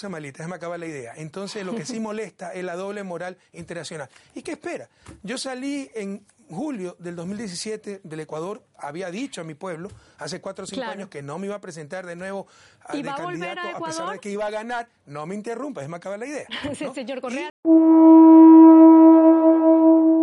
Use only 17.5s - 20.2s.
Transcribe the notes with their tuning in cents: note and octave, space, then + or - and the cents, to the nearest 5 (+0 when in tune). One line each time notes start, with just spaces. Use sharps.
E4 -35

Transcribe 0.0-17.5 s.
se malita, déjame acabar la idea. Entonces, lo que sí molesta es la doble moral internacional. ¿Y qué espera? Yo salí en julio del 2017 del Ecuador, había dicho a mi pueblo hace cuatro o cinco Claro. años que no me iba a presentar de nuevo a, ¿Y de candidato, a a, pesar de que iba a ganar. No me interrumpa, déjame acabar la idea. ¿no? Señor Correa,